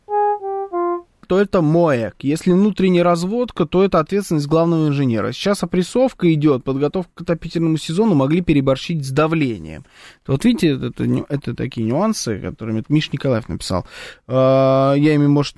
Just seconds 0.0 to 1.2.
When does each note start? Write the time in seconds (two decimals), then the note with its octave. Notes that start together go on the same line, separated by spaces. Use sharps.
0.10 G#4
0.42 G4
0.73 F4